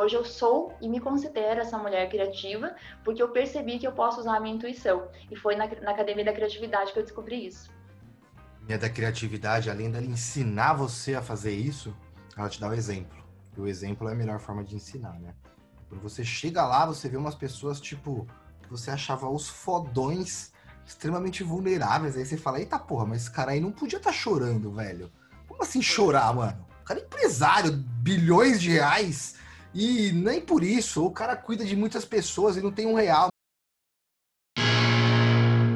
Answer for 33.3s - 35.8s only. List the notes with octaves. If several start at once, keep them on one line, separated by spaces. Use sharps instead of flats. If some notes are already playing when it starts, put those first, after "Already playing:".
A#2 G#4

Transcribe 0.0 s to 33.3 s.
Hoje eu sou e me considero essa mulher criativa, porque eu percebi que eu posso usar a minha intuição. E foi na, na Academia da Criatividade que eu descobri isso. E da criatividade, além dela ensinar você a fazer isso, ela te dá o exemplo. E o exemplo é a melhor forma de ensinar, né? Quando você chega lá, você vê umas pessoas, tipo, que você achava os fodões extremamente vulneráveis. Aí você fala, eita porra, mas esse cara aí não podia estar tá chorando, velho. Como assim chorar, mano? cara é empresário, bilhões de reais. E nem por isso, o cara cuida de muitas pessoas e não tem um real,